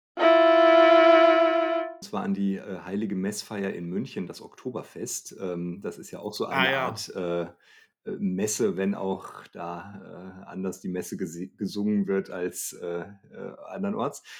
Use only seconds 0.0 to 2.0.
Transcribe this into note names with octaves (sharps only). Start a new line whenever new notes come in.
E4 F4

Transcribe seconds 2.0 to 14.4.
zwar an die äh, heilige Messfeier in München, das Oktoberfest. Ähm, das ist ja auch so eine ah, ja. Art äh, Messe, wenn auch da äh, anders die Messe gesungen wird als äh, äh, andernorts.